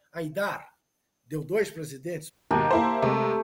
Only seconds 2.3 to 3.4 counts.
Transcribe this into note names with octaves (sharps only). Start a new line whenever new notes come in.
D#2 G#2 B2 G4 A#4 A5
A#3 E4 C5
C3 G#3 A3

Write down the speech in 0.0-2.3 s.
Aidar. Deu dois presidentes